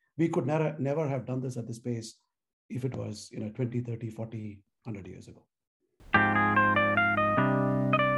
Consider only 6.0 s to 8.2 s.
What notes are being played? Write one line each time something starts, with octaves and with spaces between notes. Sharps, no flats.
G#2 F3 C4 G4
G#4
C5
D5
F5
D#5
C3 G3 D4
D#5
D5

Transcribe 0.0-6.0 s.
We could never, never have done this at this pace if it was, you know, 20, 30, 40, 100 years ago.